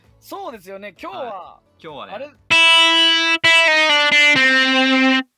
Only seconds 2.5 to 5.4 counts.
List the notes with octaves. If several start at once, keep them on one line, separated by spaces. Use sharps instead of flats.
E4
E4
D#4
D4
D4
C4